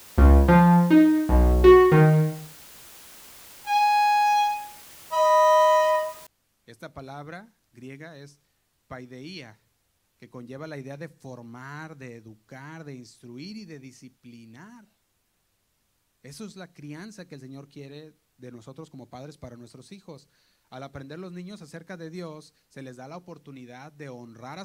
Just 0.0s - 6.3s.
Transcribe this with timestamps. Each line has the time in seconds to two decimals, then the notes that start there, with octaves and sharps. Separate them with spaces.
0.18 C#2
0.48 F3
0.90 D#4
1.29 B1
1.64 F#4
1.92 D#3
3.67 G#5
5.13 D#5 B5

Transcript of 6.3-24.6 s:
Esta palabra griega es paideía, que conlleva la idea de formar, de educar, de instruir y de disciplinar. Eso es la crianza que el Señor quiere de nosotros como padres para nuestros hijos. Al aprender los niños acerca de Dios, se les da la oportunidad de honrar a